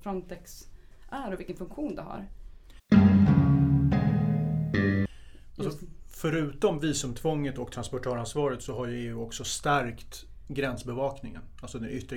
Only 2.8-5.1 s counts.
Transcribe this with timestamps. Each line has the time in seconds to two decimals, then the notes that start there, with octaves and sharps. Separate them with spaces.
2.92 F#2 G3 G#3
3.26 D2 C#3 F3
3.91 D#1 G#3
4.74 G2